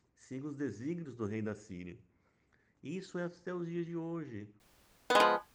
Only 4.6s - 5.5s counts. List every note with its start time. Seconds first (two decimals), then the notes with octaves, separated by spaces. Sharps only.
5.10 B3
5.15 G#3
5.20 F3